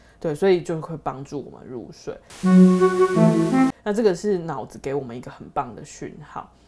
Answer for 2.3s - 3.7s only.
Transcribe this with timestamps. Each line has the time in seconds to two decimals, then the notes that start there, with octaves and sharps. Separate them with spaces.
2.44 F#3 F#4
2.80 F#4
2.98 F#4
3.15 E3 A3
3.51 C4